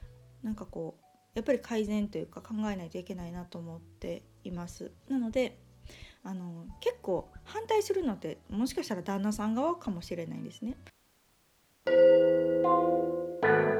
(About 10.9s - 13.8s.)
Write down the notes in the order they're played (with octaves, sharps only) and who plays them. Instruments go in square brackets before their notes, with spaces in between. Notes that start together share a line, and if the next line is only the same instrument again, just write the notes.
[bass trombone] E2 [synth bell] C5
[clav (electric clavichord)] F4
[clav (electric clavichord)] G#1 A3 B3 [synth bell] A4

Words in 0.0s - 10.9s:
なんかこうやっぱり改善というか考えないといけないなと思っています。なのであの結構反対するのってもしかしたら旦那さん側かもしれないんですね。